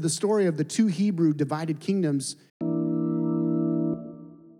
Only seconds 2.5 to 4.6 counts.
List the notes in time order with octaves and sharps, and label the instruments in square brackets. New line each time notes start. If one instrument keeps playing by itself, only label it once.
[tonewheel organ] E3 A#3 D4 E4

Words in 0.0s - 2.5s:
the story of the two Hebrew divided kingdoms